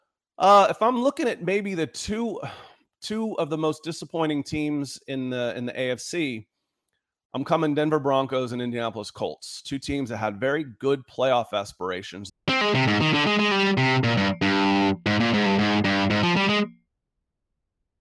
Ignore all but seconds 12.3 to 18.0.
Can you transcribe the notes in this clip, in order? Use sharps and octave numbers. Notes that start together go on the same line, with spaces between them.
C4
G#3
C3
G#2
D#3
D3
G#3
G#3
G3
C3
A#2
G2
G2
G#2
A#2
G#2
G2
G#2
G2
G#2
F3
G3
G#3